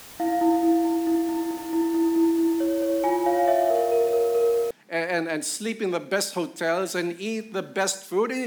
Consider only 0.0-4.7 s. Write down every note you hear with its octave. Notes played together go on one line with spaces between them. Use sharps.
E4 F5
E4
E4
E4
E4
E4
E4
E4
E4
E4
E4
C#5
C#5
F4 G#5
C#5 F5
C#5 E5
A#4
A#4
A#4
A#4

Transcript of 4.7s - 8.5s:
and, and sleep in the best hotels and eat the best food?